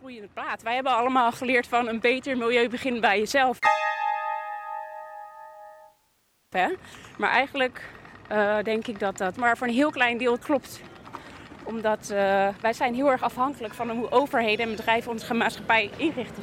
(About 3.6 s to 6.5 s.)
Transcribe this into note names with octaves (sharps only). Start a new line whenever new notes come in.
D#5 G#5 A5 D#6 A#6 C7